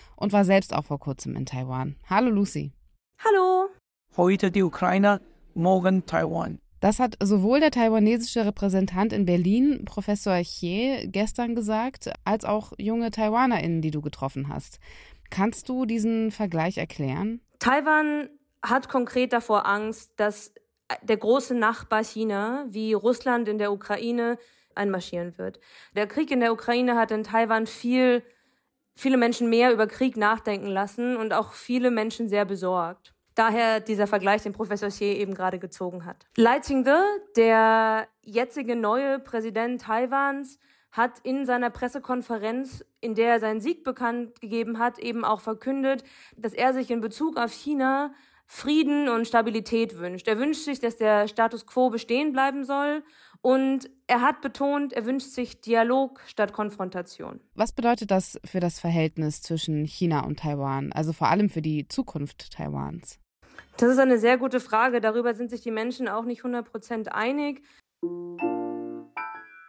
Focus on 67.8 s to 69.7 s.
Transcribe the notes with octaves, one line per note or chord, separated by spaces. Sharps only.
F3
A#2 D4 F5 A5 E7
A5 B5 E6 F#6 G6 D7
G#6